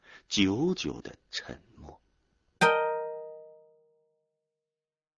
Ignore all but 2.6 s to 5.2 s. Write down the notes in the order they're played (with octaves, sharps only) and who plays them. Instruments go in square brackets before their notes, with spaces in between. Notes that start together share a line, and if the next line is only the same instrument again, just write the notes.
[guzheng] A#4 D#5 G5